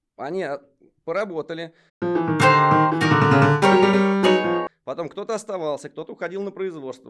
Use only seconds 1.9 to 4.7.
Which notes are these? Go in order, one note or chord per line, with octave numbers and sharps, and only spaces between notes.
F3
E3
D#3
D3 A#3 D#4 G4 C5
D#3
E3
D#3 D#4 F#4 A#4 D5
D3
D3
C#3
D3
G3 G4 A#4 C#5
F#3
G3
G3
F#3 B3 D#4 G#4 C#5
F3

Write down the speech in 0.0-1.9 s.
Они поработали,